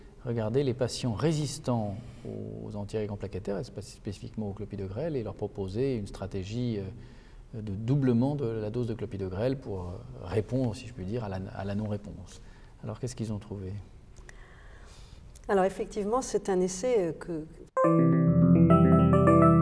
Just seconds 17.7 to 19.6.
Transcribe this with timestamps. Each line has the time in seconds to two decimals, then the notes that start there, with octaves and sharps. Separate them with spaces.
17.77 C5
17.84 E3 D5
17.99 C3
18.13 C3
18.27 F2
18.42 F2
18.55 E3
18.70 G3 E5
18.85 C3
18.92 E5
18.99 G3
19.13 G3 D5
19.27 E3 D5
19.42 E5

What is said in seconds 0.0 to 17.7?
regarder les patients résistants aux antiérégants plaquettaires, spécifiquement au clopidogrel, et leur proposer une stratégie euh, de doublement de la dose de clopidogrel pour euh, répondre, si je puis dire, à la, non-réponse. Alors, qu'est-ce qu'ils ont trouvé? Alors effectivement, c'est un essai que